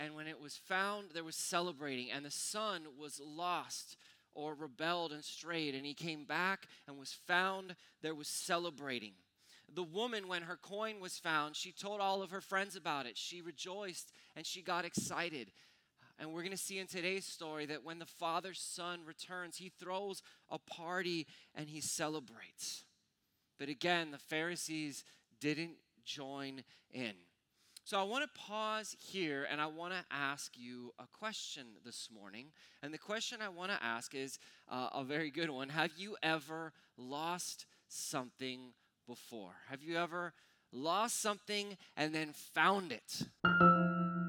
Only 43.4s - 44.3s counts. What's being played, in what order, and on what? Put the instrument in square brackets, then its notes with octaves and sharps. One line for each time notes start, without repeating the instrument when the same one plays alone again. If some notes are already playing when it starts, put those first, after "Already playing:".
[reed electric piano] F3 [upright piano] F6
[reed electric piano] F3 [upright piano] E6
[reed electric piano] E4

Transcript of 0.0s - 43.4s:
and when it was found there was celebrating and the son was lost or rebelled and strayed and he came back and was found there was celebrating. The woman when her coin was found she told all of her friends about it. She rejoiced and she got excited. And we're going to see in today's story that when the father's son returns he throws a party and he celebrates. But again the pharisees didn't join in so I want to pause here and I want to ask you a question this morning. And the question I want to ask is uh, a very good one. Have you ever lost something before? Have you ever lost something and then found it?